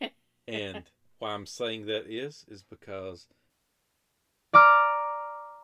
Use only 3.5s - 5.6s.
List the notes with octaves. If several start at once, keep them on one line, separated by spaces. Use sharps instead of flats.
D5 A#5 D6 F6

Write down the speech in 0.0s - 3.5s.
and why I'm saying that is is because